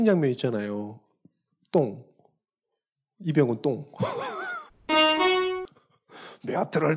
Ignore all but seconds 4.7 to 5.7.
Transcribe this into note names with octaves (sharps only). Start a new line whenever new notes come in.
D#4
F#4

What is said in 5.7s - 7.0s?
메아트를.